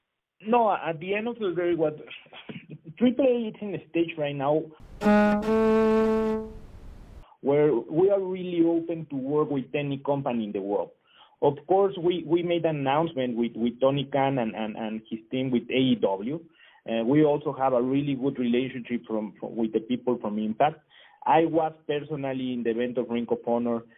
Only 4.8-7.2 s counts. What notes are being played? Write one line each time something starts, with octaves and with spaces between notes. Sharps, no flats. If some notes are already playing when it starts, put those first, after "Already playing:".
G#3
A3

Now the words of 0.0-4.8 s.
No, at the end of the day, what AAA is in a stage right now